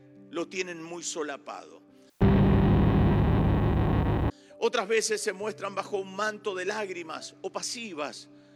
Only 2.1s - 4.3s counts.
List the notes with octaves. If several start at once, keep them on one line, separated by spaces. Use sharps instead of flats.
D1 G#1 C#2 G3